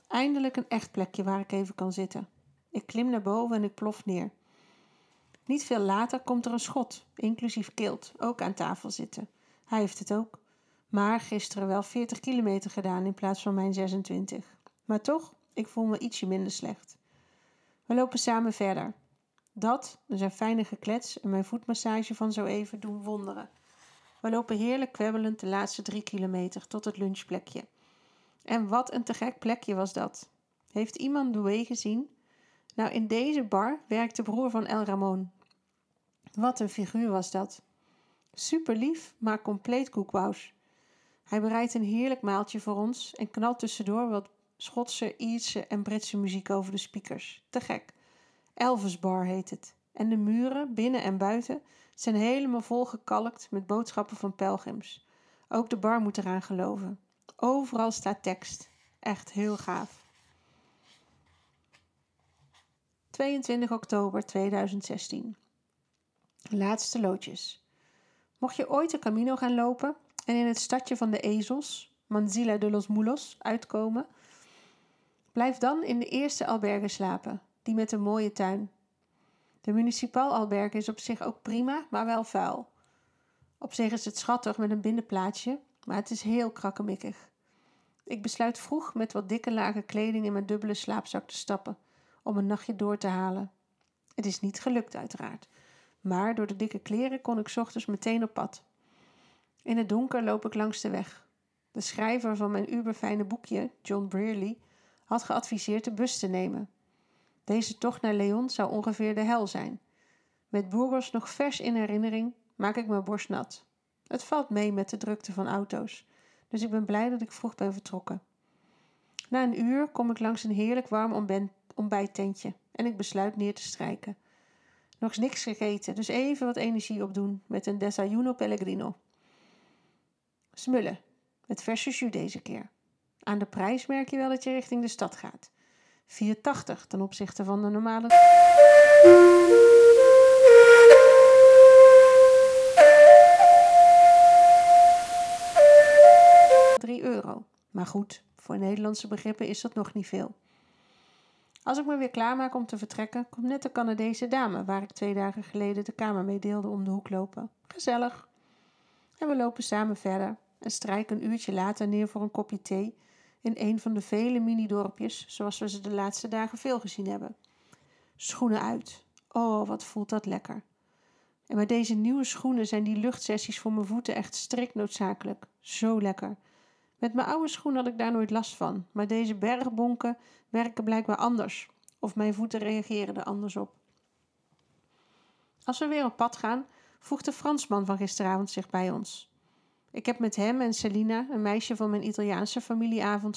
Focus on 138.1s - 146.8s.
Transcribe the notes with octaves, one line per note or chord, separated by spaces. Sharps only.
F5
D5
F4
A#4
C5
C5
A#4
D5
C5
F5
D5
F5
G5
F5
F5
D5
F5
C5